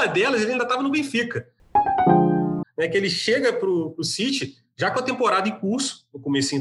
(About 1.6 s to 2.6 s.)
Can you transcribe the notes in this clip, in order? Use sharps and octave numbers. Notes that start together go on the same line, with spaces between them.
G#5
G5
F#5
D3 F3 G#3 G5